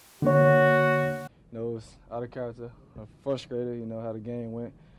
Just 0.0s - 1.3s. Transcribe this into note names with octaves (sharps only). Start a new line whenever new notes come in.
D3 A#3 F#4 C#5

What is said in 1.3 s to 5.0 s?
Know, it was out of character. I'm frustrated, you know, how the game went.